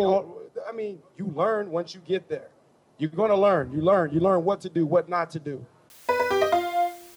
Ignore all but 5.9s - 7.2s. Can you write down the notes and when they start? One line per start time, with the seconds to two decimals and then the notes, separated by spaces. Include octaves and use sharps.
6.09 B4
6.20 B4
6.30 G4
6.41 D#5
6.52 F4